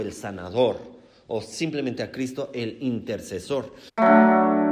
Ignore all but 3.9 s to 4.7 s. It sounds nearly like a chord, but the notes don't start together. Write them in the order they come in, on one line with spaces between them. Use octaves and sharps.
A3 F#3 D3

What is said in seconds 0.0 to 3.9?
el sanador o simplemente a Cristo el intercesor.